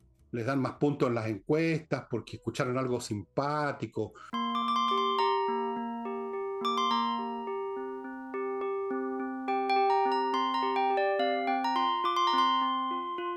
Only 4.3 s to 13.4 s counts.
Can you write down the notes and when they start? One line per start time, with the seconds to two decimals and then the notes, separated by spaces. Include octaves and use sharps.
4.33 A#3 C6
4.55 D6
4.62 A#3
4.68 D6
4.76 C6
4.88 G4 D6
4.98 C6
5.19 G4 A#5
5.48 A#3
5.76 A#3
6.05 G4
6.33 G4
6.61 A#3 D6
6.78 C6
6.91 A#3 A#5
7.19 G4
7.47 G4
7.76 C4
8.04 C4
8.34 G4
8.61 G4
8.91 C4
9.19 C4
9.48 G4 G5
9.70 G5
9.76 G4
9.90 A#5
10.05 C4
10.12 A#5
10.33 C4 C6
10.54 A#5
10.62 G4
10.76 G5
10.90 G4
10.97 D5
11.19 C4 F5
11.47 C4 G5
11.64 A#5
11.75 F4 C6
12.04 F4 D6
12.16 C6
12.27 A#5
12.33 C4
12.38 C6
12.62 C4
12.91 F4
13.18 F4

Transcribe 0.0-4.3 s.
les dan más puntos en las encuestas porque escucharon algo simpático,